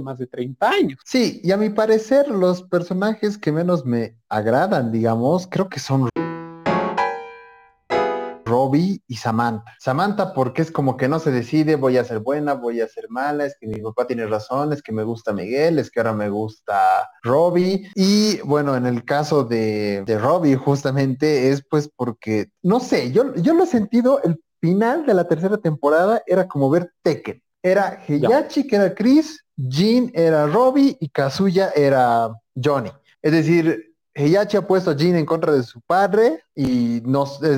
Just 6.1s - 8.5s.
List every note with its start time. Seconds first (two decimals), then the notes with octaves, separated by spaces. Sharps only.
6.16 E3
6.66 F3 F#3 G#3 A3 C#4 G#4
6.97 A#4 G5 G#5 B5
7.90 G3 B3 F4 G#4 B4 E5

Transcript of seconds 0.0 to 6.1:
más de 30 años. Sí, y a mi parecer los personajes que menos me agradan, digamos, creo que son